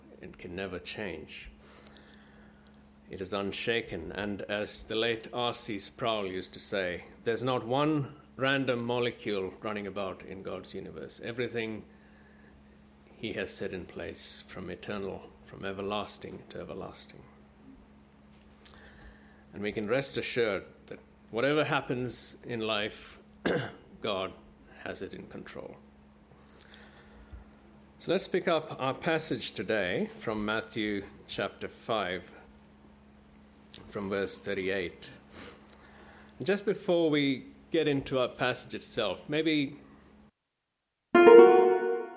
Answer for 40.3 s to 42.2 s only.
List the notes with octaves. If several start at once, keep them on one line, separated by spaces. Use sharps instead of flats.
F4
A#4
F#4